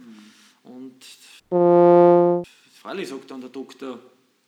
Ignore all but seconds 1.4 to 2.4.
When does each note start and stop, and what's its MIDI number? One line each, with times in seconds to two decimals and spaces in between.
1.53 2.38 53